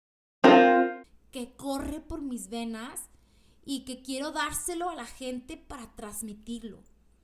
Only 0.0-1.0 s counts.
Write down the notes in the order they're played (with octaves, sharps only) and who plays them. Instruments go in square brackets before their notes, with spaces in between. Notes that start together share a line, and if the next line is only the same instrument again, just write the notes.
[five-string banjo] C4 F4 A#4